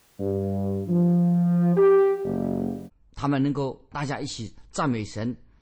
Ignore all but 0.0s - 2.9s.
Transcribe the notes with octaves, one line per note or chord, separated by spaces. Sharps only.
G2
F3
G4
F#1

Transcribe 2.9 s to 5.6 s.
他们能够大家一起赞美神，